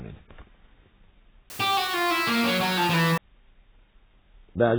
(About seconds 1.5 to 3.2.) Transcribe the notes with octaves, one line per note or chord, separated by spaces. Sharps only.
G4
F#4
F4
E4
A#3
F#3
F#3
F3
F3
E3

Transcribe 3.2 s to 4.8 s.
بعد